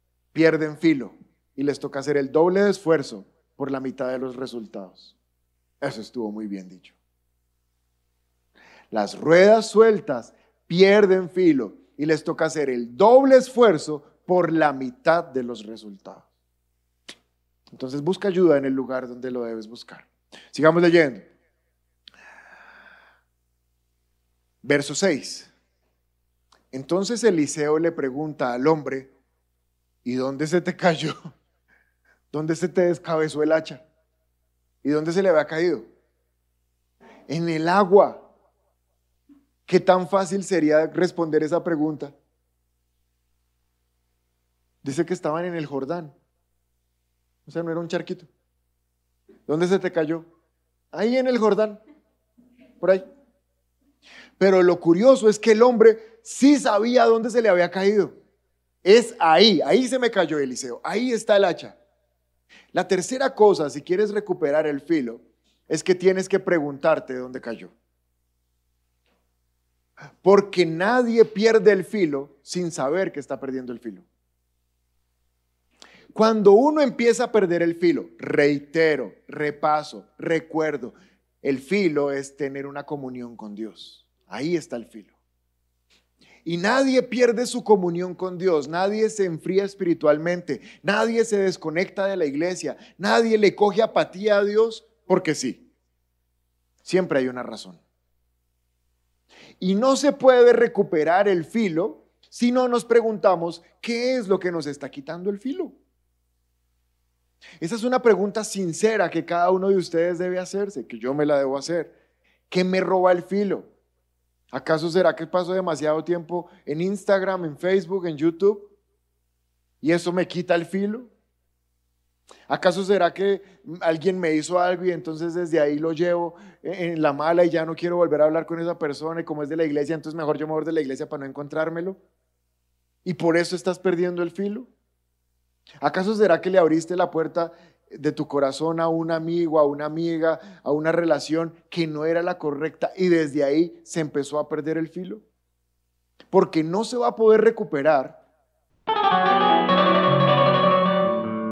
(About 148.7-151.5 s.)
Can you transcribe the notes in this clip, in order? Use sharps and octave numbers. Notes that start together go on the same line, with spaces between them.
A4
G#4
G4
F#3 F#4
B3 G4
G#4
E4
F#3 C#5
D5
E4 C#5
D5
C#5
C#3 D5
C#5
B3 D5
C#5
F#3 D5
C#5
F#3 D5
C#5
F#3 D5
A2
A2